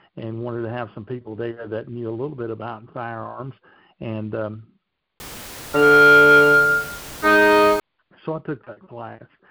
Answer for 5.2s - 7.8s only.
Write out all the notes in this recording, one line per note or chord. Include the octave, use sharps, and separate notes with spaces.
D3 F6
G#3 D#4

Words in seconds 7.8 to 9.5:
so I took that class